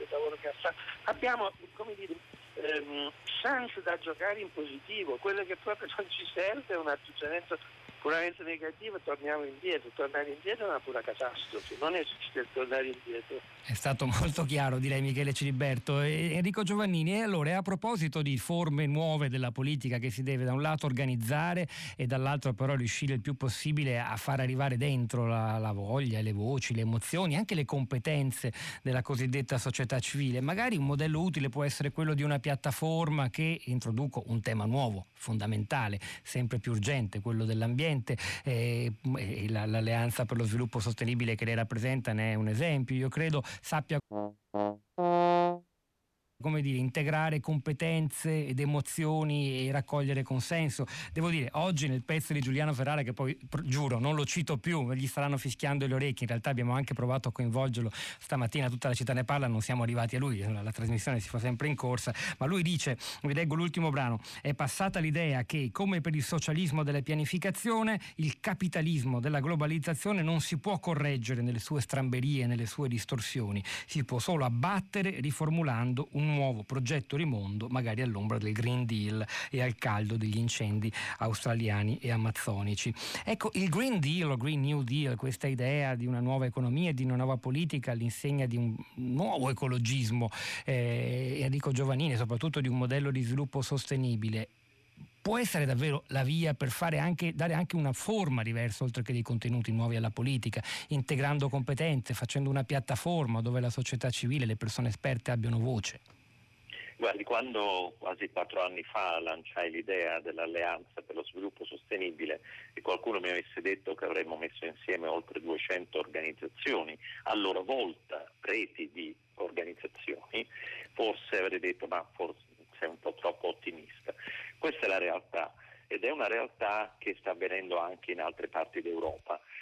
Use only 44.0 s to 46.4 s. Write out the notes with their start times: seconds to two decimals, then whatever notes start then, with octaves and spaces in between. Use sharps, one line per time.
44.12 G#2
44.54 G#2
44.99 F3